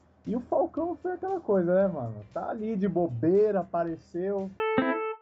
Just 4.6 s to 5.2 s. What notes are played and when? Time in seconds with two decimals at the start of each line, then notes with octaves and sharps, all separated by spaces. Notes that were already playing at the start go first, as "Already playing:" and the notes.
Already playing: A4
4.78 C4 E4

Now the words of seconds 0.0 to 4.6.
E o Falcão foi aquela coisa, né, mano? Tá ali de bobeira, apareceu.